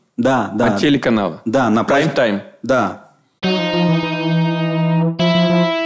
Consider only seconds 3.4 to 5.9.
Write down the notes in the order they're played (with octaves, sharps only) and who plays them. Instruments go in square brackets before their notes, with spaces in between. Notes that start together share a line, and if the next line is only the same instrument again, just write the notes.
[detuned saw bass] F#3 [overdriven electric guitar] D#4
[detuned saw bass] F3
F3
E3
E3
[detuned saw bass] F3 [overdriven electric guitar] E4
[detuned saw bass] F3
F3